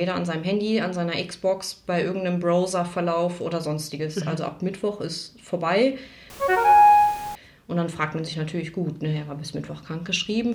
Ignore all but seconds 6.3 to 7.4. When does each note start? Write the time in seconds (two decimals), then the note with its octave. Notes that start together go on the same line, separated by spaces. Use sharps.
6.41 C#5
6.48 F#4
6.56 A#4
6.64 G#5